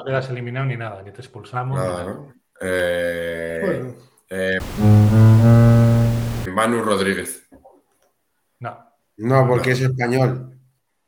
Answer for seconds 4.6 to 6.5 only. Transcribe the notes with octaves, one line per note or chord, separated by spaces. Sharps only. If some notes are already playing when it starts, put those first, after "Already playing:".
G#2
A2
A#2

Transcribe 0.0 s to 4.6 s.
quedas eliminado ni nada, ni te expulsamos. ni Nada. ¿no? Eh, Bueno, eh,